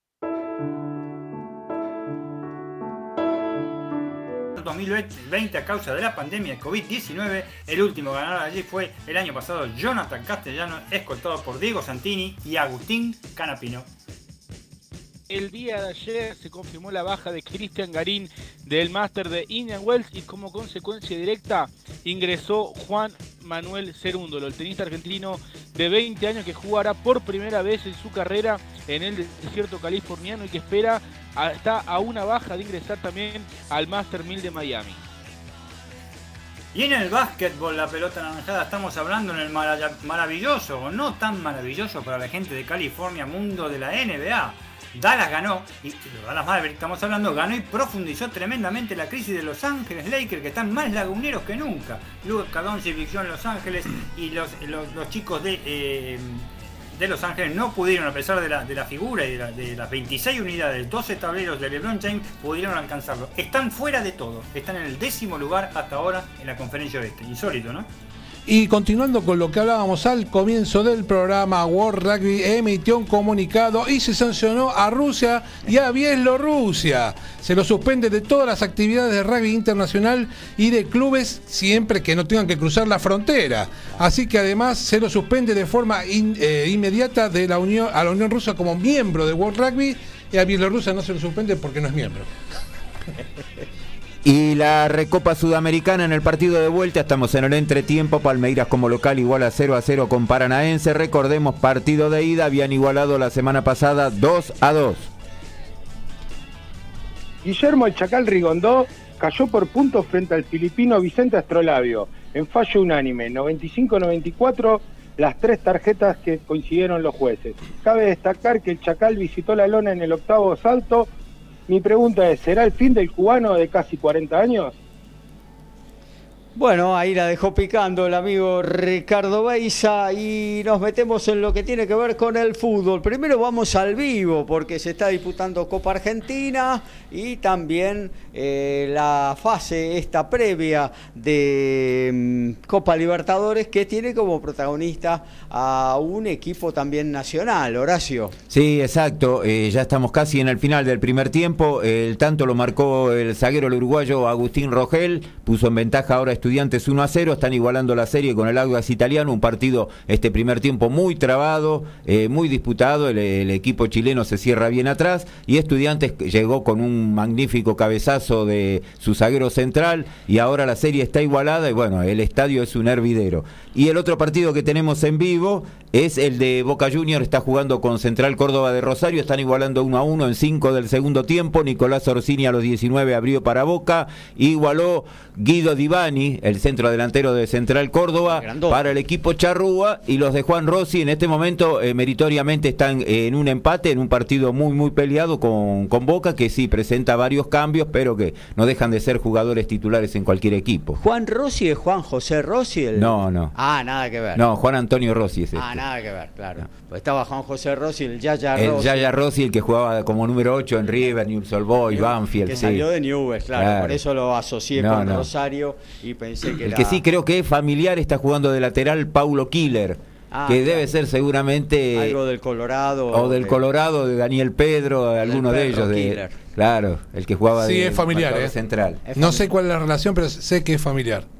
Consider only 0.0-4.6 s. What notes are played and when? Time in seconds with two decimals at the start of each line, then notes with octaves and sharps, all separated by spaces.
0.22 E4 A4
0.59 D3
0.96 F#4
1.33 A3
1.69 E4 A4
2.06 D3
2.43 F#4
2.81 A3
3.17 E4 A4
3.54 D3
3.91 D4 F#4
4.28 B3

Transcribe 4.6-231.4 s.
el 2020 a causa de la pandemia de COVID-19. El último ganador allí fue el año pasado Jonathan Castellano, escoltado por Diego Santini y Agustín Canapino. El día de ayer se confirmó la baja de Cristian Garín del máster de Indian Wells y como consecuencia directa ingresó Juan Manuel Cerúndolo, el tenista argentino de 20 años que jugará por primera vez en su carrera en el desierto californiano y que espera hasta a una baja de ingresar también al Master 1000 de Miami. Y en el básquetbol, la pelota naranjada, estamos hablando en el mara- maravilloso o no tan maravilloso para la gente de California mundo de la NBA. Dallas ganó, y Dallas Mavericks estamos hablando, ganó y profundizó tremendamente la crisis de Los Ángeles Lakers, que están más laguneros que nunca. Luka Doncic vivió en Los Ángeles y los, los, los chicos de, eh, de Los Ángeles no pudieron, a pesar de la, de la figura y de, la- de las 26 unidades, 12 tableros de LeBron James, pudieron alcanzarlo. Están fuera de todo, están en el décimo lugar hasta ahora en la conferencia oeste. Insólito, ¿no? Y continuando con lo que hablábamos al comienzo del programa, World Rugby emitió un comunicado y se sancionó a Rusia y a Bielorrusia. Se lo suspende de todas las actividades de rugby internacional y de clubes siempre que no tengan que cruzar la frontera. Así que además se lo suspende de forma eh, inmediata de la Unión, a la Unión Rusa como miembro de World Rugby y a Bielorrusia no se lo suspende porque no es miembro. Y la Recopa Sudamericana en el partido de vuelta, estamos en el entretiempo, Palmeiras como local igual a 0 a 0 con Paranaense, recordemos partido de ida, habían igualado la semana pasada 2 a 2. Guillermo el Chacal Rigondó cayó por puntos frente al filipino Vicente Astrolabio en fallo unánime 95-94 las tres tarjetas que coincidieron los jueces. Cabe destacar que el Chacal visitó la lona en el octavo salto. Mi pregunta es, ¿será el fin del cubano de casi 40 años? Bueno, ahí la dejó picando el amigo Ricardo Beiza y nos metemos en lo que tiene que ver con el fútbol. Primero vamos al vivo porque se está disputando Copa Argentina y también eh, la fase esta previa de mm, Copa Libertadores que tiene como protagonista a un equipo también nacional, Horacio. Sí, exacto. Eh, ya estamos casi en el final del primer tiempo. El tanto lo marcó el zaguero el uruguayo Agustín Rogel. Puso en ventaja ahora Estudiantes 1 a 0, están igualando la serie con el Audax italiano, un partido este primer tiempo muy trabado, eh, muy disputado, el, el, equipo chileno se cierra bien atrás y Estudiantes llegó con un magnífico cabezazo de su zaguero central y ahora la serie está igualada y bueno, el estadio es un hervidero. Y el otro partido que tenemos en vivo es el de Boca Junior, está jugando con Central Córdoba de Rosario, están igualando 1 a 1 en 5 del segundo tiempo, Nicolás Orsini a los 19 abrió para Boca, igualó Guido Divani, el centro delantero de Central Córdoba, para el equipo Charrúa y los de Juan Rossi en este momento eh, meritoriamente están eh, en un empate, en un partido muy muy peleado con, con Boca, que sí presenta varios cambios, pero que no dejan de ser jugadores titulares en cualquier equipo. Juan Rossi es Juan José Rossi. El... No, no. Ah, nada que ver. No, Juan Antonio Rossi es este. Ah, nada que ver, claro. Pues estaba Juan José Rossi, el Yaya El Rossi. Yaya Rossi, el que jugaba como número 8 en River, Newell's Old Boys, Banfield. que sí. salió de Newell's, claro, Claro. por eso lo asocié No, con no. Rosario y pensé que El era... que sí creo que es familiar está jugando de lateral Paulo Killer, Ah, que claro. debe ser seguramente algo del Colorado. o del de- Colorado de Daniel Pedro, de alguno de ellos. De, claro, el que jugaba Sí, de es familiar, eh. central. Es No familiar. sé cuál es la relación, pero sé que es familiar.